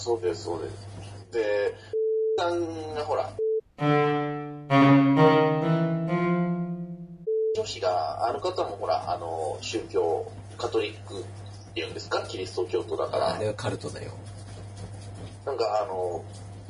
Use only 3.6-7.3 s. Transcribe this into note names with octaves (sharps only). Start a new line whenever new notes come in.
D3
C#3
D#3
E3
F3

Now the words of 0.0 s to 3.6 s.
そうです、そうです。で、さんがほら、